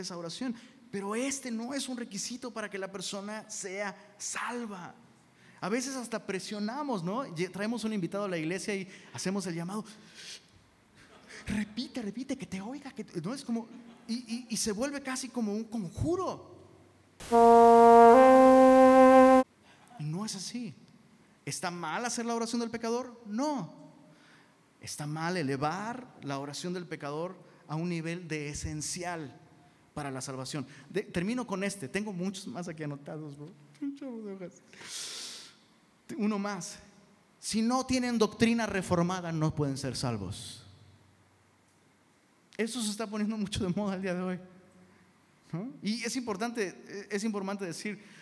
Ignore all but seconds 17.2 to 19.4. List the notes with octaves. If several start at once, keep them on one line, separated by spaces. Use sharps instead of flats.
A#3
C4